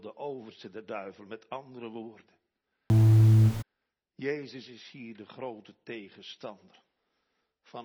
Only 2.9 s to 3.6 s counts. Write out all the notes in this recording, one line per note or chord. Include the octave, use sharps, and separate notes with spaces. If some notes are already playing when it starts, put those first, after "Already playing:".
Already playing: A2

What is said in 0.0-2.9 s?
de overste de duivel, met andere woorden.